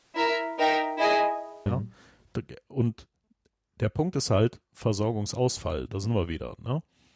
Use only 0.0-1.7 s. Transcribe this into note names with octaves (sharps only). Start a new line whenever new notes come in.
E4 A#4 E5
D#4 A#4 E5 G5
E4 G#4 D#5 G#5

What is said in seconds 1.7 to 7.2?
Ja? Und der Punkt ist halt Versorgungsausfall. Da sind wir wieder. Ne?